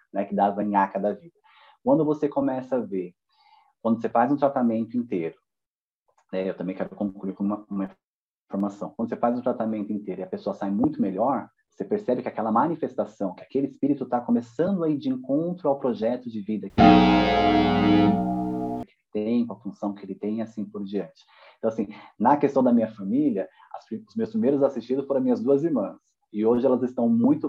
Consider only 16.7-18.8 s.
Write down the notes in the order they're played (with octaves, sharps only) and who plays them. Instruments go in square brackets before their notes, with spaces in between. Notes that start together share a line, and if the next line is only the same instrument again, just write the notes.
[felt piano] B1 F5 G5 [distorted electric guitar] G#2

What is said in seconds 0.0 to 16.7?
né, que dá a vanhaca da vida. Quando você começa a ver, quando você faz um tratamento inteiro, né, eu também quero concluir com uma, uma informação. Quando você faz um tratamento inteiro e a pessoa sai muito melhor, você percebe que aquela manifestação, que aquele espírito está começando a ir de encontro ao projeto de vida